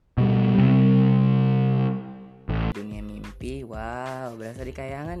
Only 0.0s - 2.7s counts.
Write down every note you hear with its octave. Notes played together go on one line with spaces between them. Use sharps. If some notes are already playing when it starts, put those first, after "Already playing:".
B2 G3
C3 G3
A1